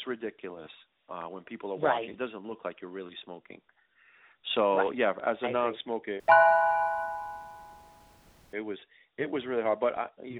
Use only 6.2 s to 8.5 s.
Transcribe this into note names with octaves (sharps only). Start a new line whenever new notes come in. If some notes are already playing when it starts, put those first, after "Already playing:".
E5 G#5 B5 C6 F#6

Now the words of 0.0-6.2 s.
ridiculous uh when people are Right. It doesn't look like you're really smoking. So Right. yeah, as a I non-smoker,